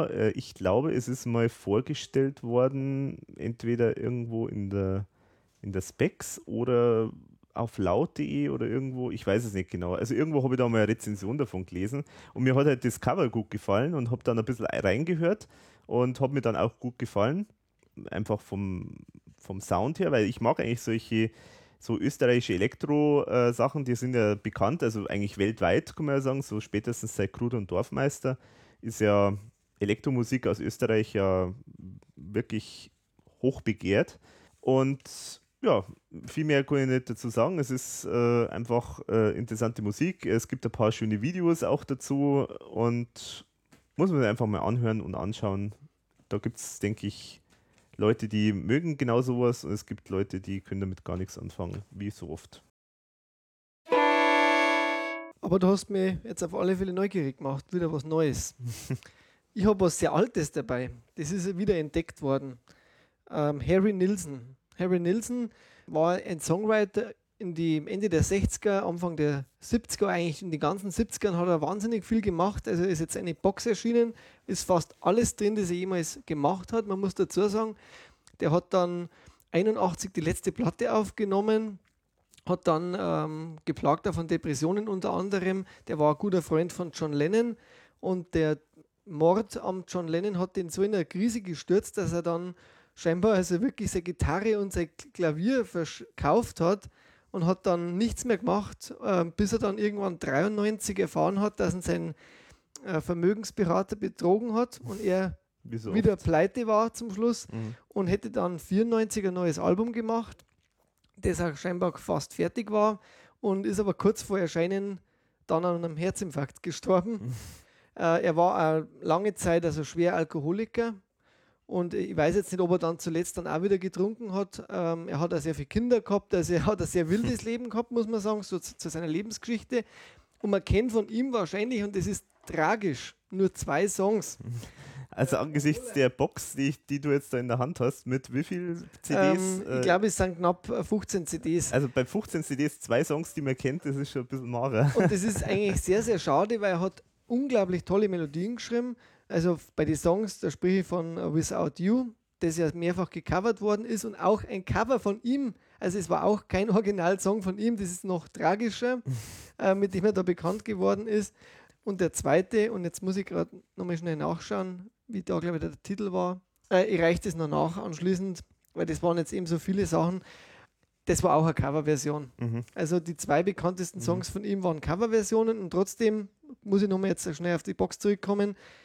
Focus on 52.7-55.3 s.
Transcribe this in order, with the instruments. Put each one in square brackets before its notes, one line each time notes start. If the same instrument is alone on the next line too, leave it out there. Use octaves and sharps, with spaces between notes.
[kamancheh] D4 [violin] E4 C#5 [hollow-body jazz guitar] B4